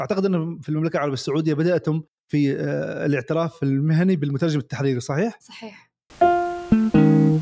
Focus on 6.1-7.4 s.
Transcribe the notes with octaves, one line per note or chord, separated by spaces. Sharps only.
F4
A3
D#3 G#3 C#4